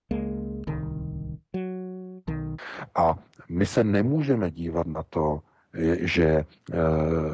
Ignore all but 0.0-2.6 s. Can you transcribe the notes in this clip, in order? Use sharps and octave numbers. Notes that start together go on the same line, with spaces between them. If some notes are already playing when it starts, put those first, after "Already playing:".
C#2 G#3 A#3
D1 C2 D#3
F#3
B1 D#3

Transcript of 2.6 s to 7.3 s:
A my se nemůžeme dívat na to, že e,